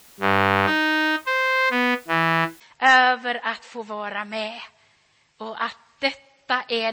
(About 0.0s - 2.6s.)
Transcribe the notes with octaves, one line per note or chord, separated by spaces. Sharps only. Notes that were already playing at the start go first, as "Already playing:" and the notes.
G2
D#4
C5
B3
E3